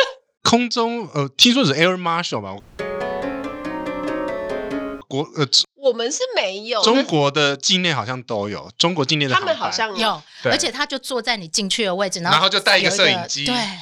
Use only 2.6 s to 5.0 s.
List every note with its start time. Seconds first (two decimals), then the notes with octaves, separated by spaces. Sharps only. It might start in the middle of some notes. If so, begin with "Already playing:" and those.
2.79 F#3 G#3
3.00 A3 B3
3.22 C4 C#4
3.44 C4 D4
3.65 F#3 D#4
3.86 C4 D4
4.03 D4
4.07 F#3 D#4
4.28 A3
4.49 G#3 C4
4.70 G#3 C#4